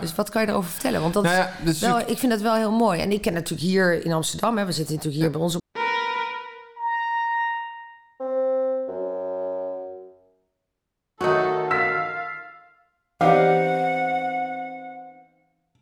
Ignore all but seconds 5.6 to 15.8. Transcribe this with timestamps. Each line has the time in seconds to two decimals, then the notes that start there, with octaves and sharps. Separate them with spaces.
5.76 A#4 B4
6.77 A#5
8.20 C4
8.88 F#2
11.21 D#3 F#3 A3 D#4 F#4 A4
11.71 F4 F5 E6 B6
13.21 E3 B3 C4 D#4 G4 D5 F5 F#5